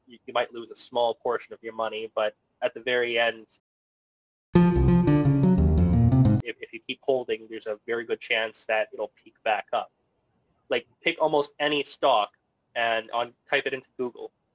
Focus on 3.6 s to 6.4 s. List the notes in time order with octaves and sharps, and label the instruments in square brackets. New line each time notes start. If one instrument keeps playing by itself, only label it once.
[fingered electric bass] F3
C2
F3
D3
C#3
F#3
D#2
F2
A#2
C3
G#2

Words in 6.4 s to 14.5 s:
if, if you keep holding, there's a very good chance that it'll peak back up. Like pick almost any stock and on type it into Google,